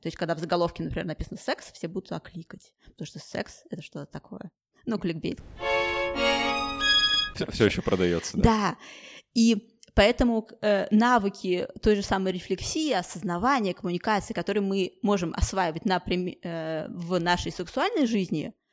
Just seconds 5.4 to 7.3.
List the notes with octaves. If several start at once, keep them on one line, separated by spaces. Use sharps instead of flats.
F4 A4 C#5
A#3 C#4 G#4 F6 A#6 C#7
C#4 D#6
D#6 G#6